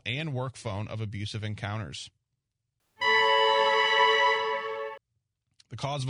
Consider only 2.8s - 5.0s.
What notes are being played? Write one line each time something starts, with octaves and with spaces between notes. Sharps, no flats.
A4 C#5 B5